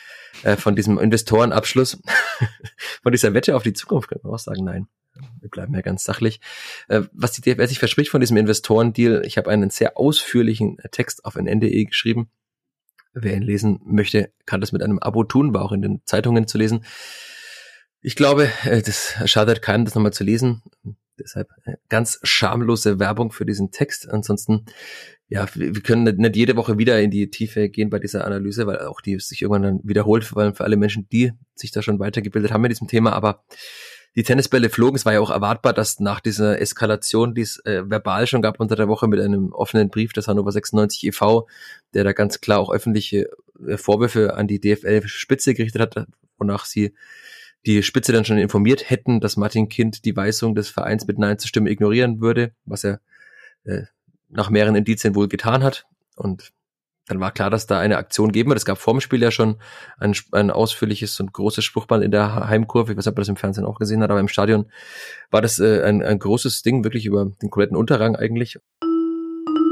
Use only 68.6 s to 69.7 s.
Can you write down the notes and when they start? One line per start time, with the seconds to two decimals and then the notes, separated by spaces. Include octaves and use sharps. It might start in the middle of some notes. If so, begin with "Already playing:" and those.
68.82 E4
69.47 D#4
69.56 E4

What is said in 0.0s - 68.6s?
äh, von diesem Investorenabschluss, von dieser Wette auf die Zukunft, könnte man auch sagen, nein. Wir bleiben ja ganz sachlich. Äh, was die DFL sich verspricht von diesem Investorendeal, ich habe einen sehr ausführlichen Text auf NNDE geschrieben. Wer ihn lesen möchte, kann das mit einem Abo tun, war auch in den Zeitungen zu lesen. Ich glaube, äh, das schadet keinem, das nochmal zu lesen. Deshalb äh, ganz schamlose Werbung für diesen Text. Ansonsten, ja, wir können nicht jede Woche wieder in die Tiefe gehen bei dieser Analyse, weil auch die sich irgendwann dann wiederholt, vor allem für alle Menschen, die sich da schon weitergebildet haben in diesem Thema. Aber die Tennisbälle flogen. Es war ja auch erwartbar, dass nach dieser Eskalation, die es äh, verbal schon gab unter der Woche mit einem offenen Brief des Hannover 96 e.V., der da ganz klar auch öffentliche äh, Vorwürfe an die DFL-Spitze gerichtet hat, wonach sie die Spitze dann schon informiert hätten, dass Martin Kind die Weisung des Vereins mit Nein zu stimmen ignorieren würde, was er äh, nach mehreren Indizien wohl getan hat. Und dann war klar, dass da eine Aktion geben wird. Es gab vorm Spiel ja schon ein, ein ausführliches und großes Spruchband in der Heimkurve. Ich weiß nicht, ob man das im Fernsehen auch gesehen hat, aber im Stadion war das äh, ein, ein großes Ding, wirklich über den kompletten Unterrang eigentlich.